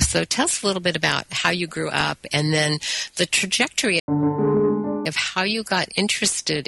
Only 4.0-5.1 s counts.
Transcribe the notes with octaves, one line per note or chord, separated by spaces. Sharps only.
D3
D3
G#3
G#3
G#3
D4